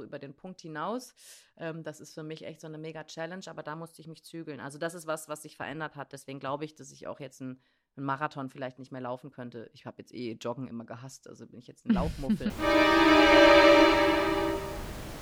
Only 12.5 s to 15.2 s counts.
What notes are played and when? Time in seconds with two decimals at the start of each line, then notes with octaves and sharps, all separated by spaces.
12.62 D#4 E4 G4 G#4 D5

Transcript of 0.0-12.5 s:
über den Punkt hinaus. Ähm, das ist für mich echt so eine mega Challenge, aber da musste ich mich zügeln. Also das ist was, was sich verändert hat. Deswegen glaube ich, dass ich auch jetzt ein einen Marathon vielleicht nicht mehr laufen könnte. Ich habe jetzt eh Joggen immer gehasst, also bin ich jetzt ein Laufmuffel.